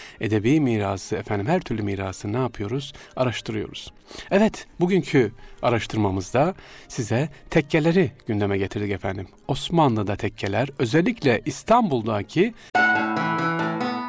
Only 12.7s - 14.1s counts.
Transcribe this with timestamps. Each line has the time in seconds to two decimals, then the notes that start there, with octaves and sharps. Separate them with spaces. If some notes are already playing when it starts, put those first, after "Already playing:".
12.75 A2 F#5
12.95 A2
13.16 E3
13.38 E3
13.59 A2
13.80 B3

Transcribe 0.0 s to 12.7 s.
edebi mirası, efendim her türlü mirası ne yapıyoruz? Araştırıyoruz. Evet, bugünkü araştırmamızda size tekkeleri gündeme getirdik efendim. Osmanlı'da tekkeler, özellikle İstanbul'daki